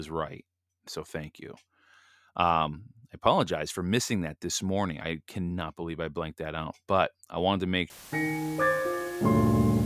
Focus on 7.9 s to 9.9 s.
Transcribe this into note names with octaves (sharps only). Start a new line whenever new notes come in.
D#3 G#5 A#6 C#7
C5 D6 G#6 A6
F4
D#1 D2 G2 F#3 C6